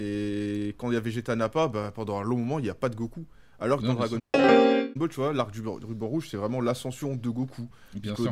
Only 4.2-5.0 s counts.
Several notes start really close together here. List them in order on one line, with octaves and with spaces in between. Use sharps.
C#4 C4 G4 A#3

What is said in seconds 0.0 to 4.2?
Et quand il y a Vegeta Nappa, bah, pendant un long moment, il n'y a pas de Goku. Alors que Non, dans Dragon.